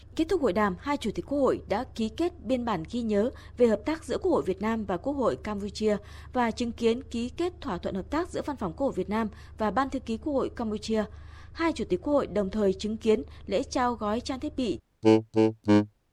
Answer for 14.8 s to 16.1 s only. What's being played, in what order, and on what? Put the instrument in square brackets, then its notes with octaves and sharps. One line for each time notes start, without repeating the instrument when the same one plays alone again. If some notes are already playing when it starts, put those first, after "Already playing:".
[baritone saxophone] A2
A2
G#2